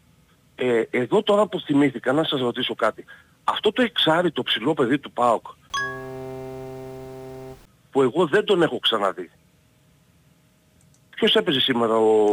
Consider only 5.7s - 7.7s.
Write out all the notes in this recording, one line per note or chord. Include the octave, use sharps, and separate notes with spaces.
C3 C#6 G#6